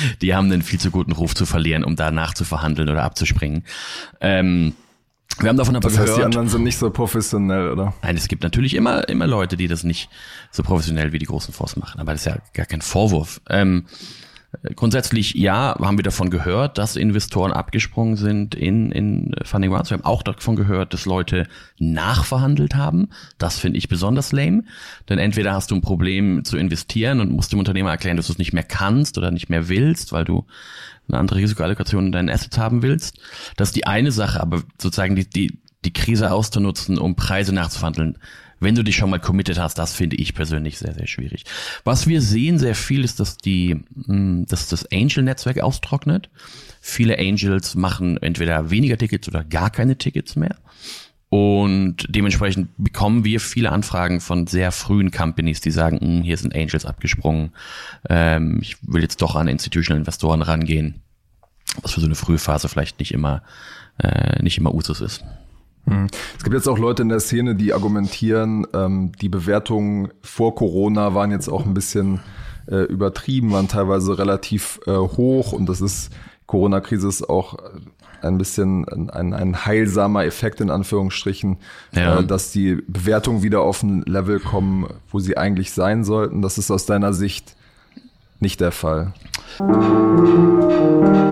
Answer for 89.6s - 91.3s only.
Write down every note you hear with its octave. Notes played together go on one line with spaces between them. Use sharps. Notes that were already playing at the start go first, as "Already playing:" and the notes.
Already playing: G3
A2
A2
F3
F3
D#4
D#3
G3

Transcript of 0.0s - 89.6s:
Die haben einen viel zu guten Ruf zu verlieren, um da nachzuverhandeln oder abzuspringen. Ähm, wir haben davon aber das gehört. heißt, die anderen sind nicht so professionell, oder? Nein, es gibt natürlich immer, immer Leute, die das nicht so professionell wie die großen Fonds machen. Aber das ist ja gar kein Vorwurf. Ähm, Grundsätzlich ja, haben wir davon gehört, dass Investoren abgesprungen sind in, in Funding Rounds. Wir haben auch davon gehört, dass Leute nachverhandelt haben. Das finde ich besonders lame. Denn entweder hast du ein Problem zu investieren und musst dem Unternehmer erklären, dass du es nicht mehr kannst oder nicht mehr willst, weil du eine andere Risikoallokation in deinen Assets haben willst. Das ist die eine Sache, aber sozusagen die, die, die Krise auszunutzen, um Preise nachzuverhandeln, wenn du dich schon mal committed hast, das finde ich persönlich sehr, sehr schwierig. Was wir sehen sehr viel ist, dass die, hm, dass das Angel-Netzwerk austrocknet. Viele Angels machen entweder weniger Tickets oder gar keine Tickets mehr. Und dementsprechend bekommen wir viele Anfragen von sehr frühen Companies, die sagen, hm, hier sind Angels abgesprungen, ähm, ich will jetzt doch an Institutional Investoren rangehen, was für so eine frühe Phase vielleicht nicht immer, äh, nicht immer Usus ist. Hm. Es gibt jetzt auch Leute in der Szene, die argumentieren, ähm, die Bewertungen vor Corona waren jetzt auch ein bisschen äh, übertrieben, waren teilweise relativ äh, hoch und das ist, Corona-Krise ist auch ein bisschen ein, ein heilsamer Effekt in Anführungsstrichen, ja. äh, dass die Bewertungen wieder auf ein Level kommen, wo sie eigentlich sein sollten. Das ist aus deiner Sicht nicht der Fall.